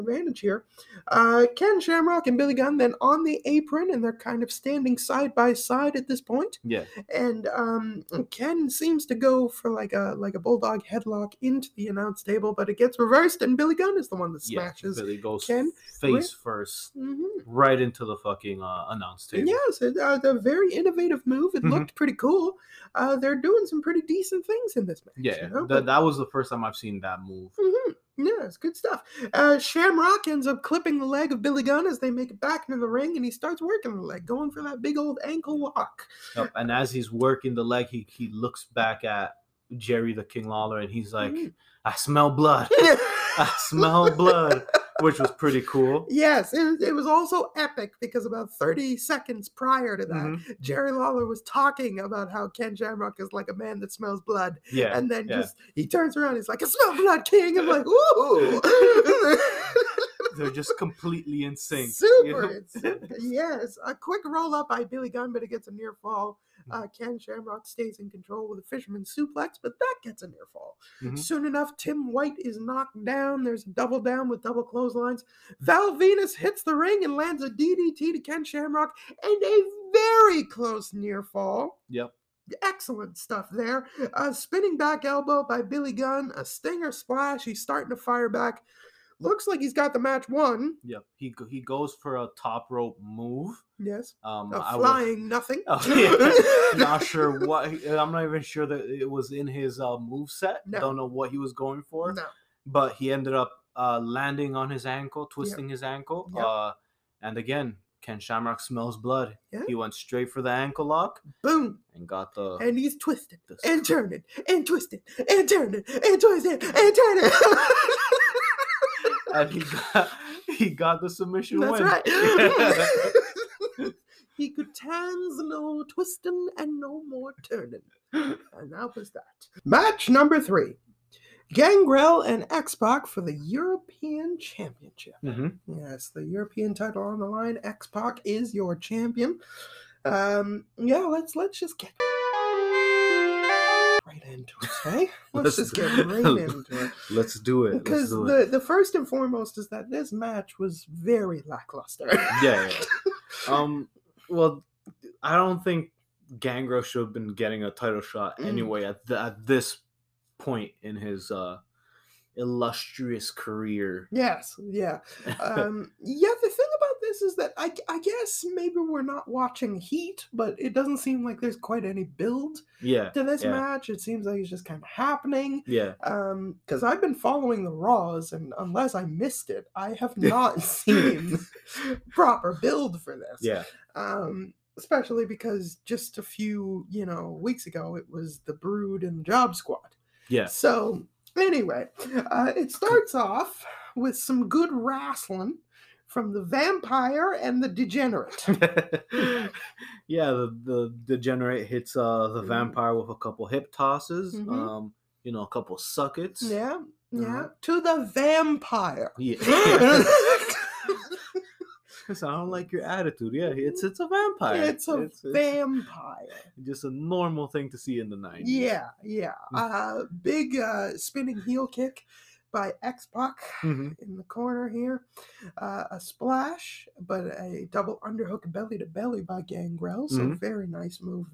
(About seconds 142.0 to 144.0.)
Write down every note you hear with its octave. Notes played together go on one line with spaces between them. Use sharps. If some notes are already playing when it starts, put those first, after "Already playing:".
Already playing: B4 D5
G#4
G4
C5
F4
C5
G4 D5
G#4